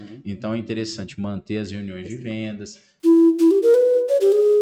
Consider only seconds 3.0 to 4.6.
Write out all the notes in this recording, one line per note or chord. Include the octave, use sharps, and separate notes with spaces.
E4
E4
G4
A#4
B4
C#5
G4
G#4